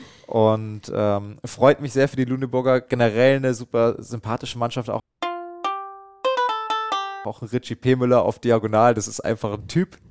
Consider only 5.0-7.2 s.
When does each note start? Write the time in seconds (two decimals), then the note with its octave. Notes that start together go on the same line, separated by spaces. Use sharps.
5.22 F4
5.64 G4
6.25 C5
6.37 B4
6.49 A4
6.70 A4
6.92 G4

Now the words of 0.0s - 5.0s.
Und ähm, freut mich sehr für die Lüneburger. Generell eine super sympathische Mannschaft, auch,